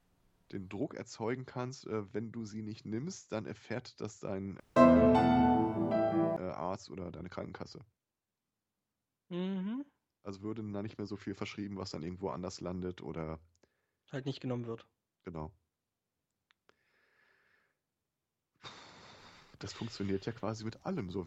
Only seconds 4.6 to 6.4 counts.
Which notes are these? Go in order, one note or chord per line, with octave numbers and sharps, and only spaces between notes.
E2 C5 E5
B2 A3
E2 F#5 A5
B2 A3
A2
E3 G3
A2 E5 G5
E3 G3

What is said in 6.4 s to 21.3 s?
Arzt oder deine Krankenkasse. Mhm. Also würde da nicht mehr so viel verschrieben, was dann irgendwo anders landet oder halt nicht genommen wird. Genau. das funktioniert ja quasi mit allem so.